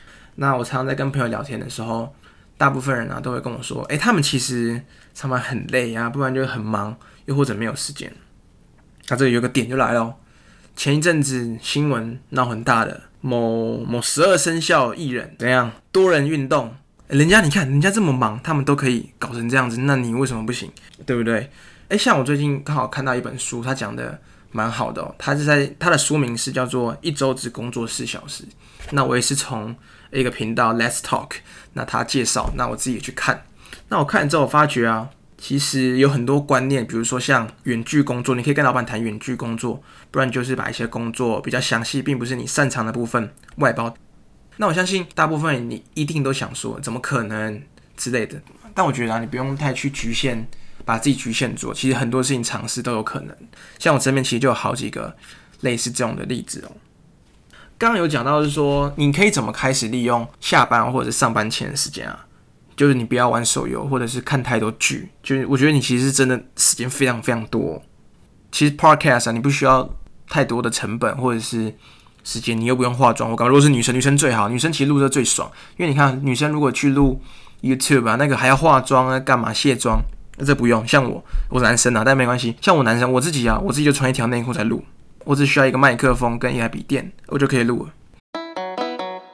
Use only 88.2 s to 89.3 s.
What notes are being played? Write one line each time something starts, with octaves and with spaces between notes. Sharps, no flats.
E4
F#3
B3 E4
F#3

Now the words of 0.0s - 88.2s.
那我常常在跟朋友聊天的时候，大部分人啊都会跟我说，哎，他们其实上班很累啊，不然就很忙，又或者没有时间。那这里有个点就来了，前一阵子新闻闹很大的某某十二生肖艺人怎样多人运动，人家你看人家这么忙，他们都可以搞成这样子，那你为什么不行？对不对？诶，像我最近刚好看到一本书，他讲的蛮好的哦，他是在他的书名是叫做一周只工作四小时。那我也是从 一个频道 Let's Talk，那他介绍，那我自己也去看，那我看了之后发觉啊。其实有很多观念，比如说像远距工作，你可以跟老板谈远距工作，不然就是把一些工作比较详细，并不是你擅长的部分外包。那我相信大部分你一定都想说，怎么可能之类的。但我觉得啊，你不用太去局限，把自己局限住。其实很多事情尝试都有可能。像我身边其实就有好几个类似这种的例子哦。刚刚有讲到是说，你可以怎么开始利用下班或者上班前的时间啊？就是你不要玩手游，或者是看太多剧。就是我觉得你其实真的时间非常非常多。其实 podcast 啊，你不需要 太多的成本或者是时间，你又不用化妆。我讲如果是女生，女生最好，女生其实录这最爽。因为你看，女生如果去录 YouTube 啊，那个还要化妆啊，干嘛卸妆？那这不用。像我，我是男生啊，但没关系。像我男生，我自己啊，我自己就穿一条内裤在录，我只需要一个麦克风跟一台笔电，我就可以录了。